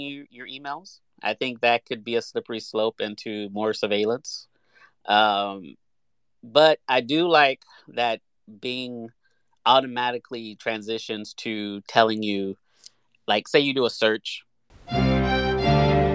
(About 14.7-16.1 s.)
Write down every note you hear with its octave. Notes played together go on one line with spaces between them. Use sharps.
C2 C3 G3 C4 F5
G5
D2 D3 G3 D4 F5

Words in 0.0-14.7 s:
you, your emails. I think that could be a slippery slope into more surveillance. Um, but I do like that Bing automatically transitions to telling you, like, say you do a search,